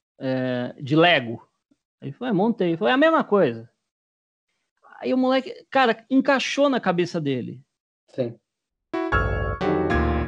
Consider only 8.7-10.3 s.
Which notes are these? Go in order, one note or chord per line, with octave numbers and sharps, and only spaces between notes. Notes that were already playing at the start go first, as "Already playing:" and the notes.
E4 F#4
A1 D2 G2 C#6 E6 F6 G#6
F2 D3 D#3 F#3 F#4 G4
A1 D2 A#2 F4 G#6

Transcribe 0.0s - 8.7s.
é, de Lego? Ele falou, é, montei. Ele falou, é a mesma coisa. Aí o moleque, cara, encaixou na cabeça dele. Sim.